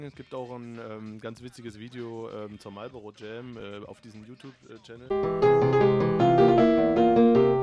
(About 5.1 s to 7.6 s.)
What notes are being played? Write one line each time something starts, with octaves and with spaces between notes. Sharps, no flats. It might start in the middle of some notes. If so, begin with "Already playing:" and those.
Already playing: G#3 G4
E3
C3 G#4
C3
G#4
G#3 G4
E3
C3 F4
A#3 G4
F4
A#3 E4
E2
A#3 F4
A#3
C3 G4